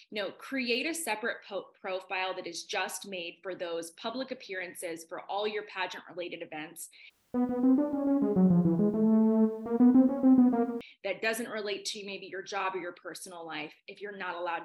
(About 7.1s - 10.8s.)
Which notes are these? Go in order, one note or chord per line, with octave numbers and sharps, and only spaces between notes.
B3
B3
C4
D4
C#4
C#4
G#3
F#3
F3
E3
G#3
A3
A#3
B3
C4
C#4
C4
B3
A#3